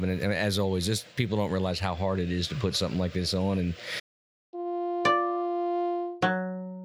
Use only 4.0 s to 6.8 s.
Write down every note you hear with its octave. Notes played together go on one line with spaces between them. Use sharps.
F4
D5
F#3